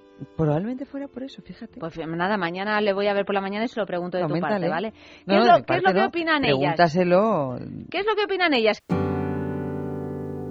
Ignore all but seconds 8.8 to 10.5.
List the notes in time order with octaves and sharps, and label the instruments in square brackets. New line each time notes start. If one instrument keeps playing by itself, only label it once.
[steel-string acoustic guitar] F#2 D3 G3 B3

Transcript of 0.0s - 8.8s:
probablemente fuera por eso, fíjate. Pues nada, mañana le voy a ver por la mañana y se lo pregunto de tu Coméntale. parte, ¿vale? No, ¿Qué, es de lo, qué es lo que no. opinan ellas? Pregúntaselo. ¿Qué es lo que opinan ellas?